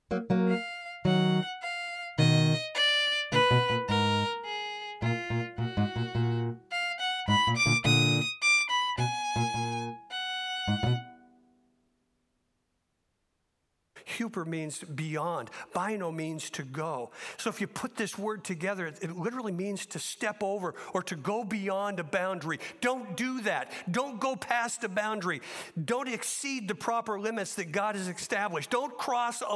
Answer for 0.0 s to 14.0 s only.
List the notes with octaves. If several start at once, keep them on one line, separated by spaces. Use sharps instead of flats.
F#3 A#3
F#3 A#3
F5
D#3 F#3 F#5
F5
B2 D#3 D#5
D5
A#2 D3 B4
B2
A#2
G#2 A#4
G#4
A#2 F4
A#2
A#2 F#4
G#2
A#2
A#2
F5
F#5
G#2 B5
A#2
D6
A#2 D3
A#2 D3 D#6
D6
B5
B2 G#5
A#2
A#2
F#5
G#2
A#2
B2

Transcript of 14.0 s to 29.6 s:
Huper means beyond. Bino means to go. So if you put this word together, it, it literally means to step over or to go beyond a boundary. Don't do that. Don't go past a boundary. Don't exceed the proper limits that God has established. Don't cross a